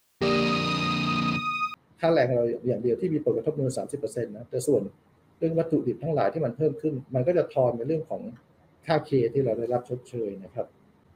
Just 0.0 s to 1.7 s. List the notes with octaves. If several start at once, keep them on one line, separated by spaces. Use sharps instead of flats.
F2 D3 A#3 G4 D5 D#6 A#6 E7